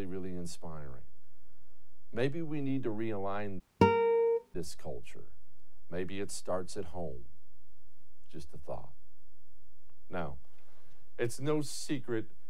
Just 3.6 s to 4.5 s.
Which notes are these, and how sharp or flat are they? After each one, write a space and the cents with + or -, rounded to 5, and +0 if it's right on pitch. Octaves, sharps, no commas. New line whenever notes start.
A#4 -15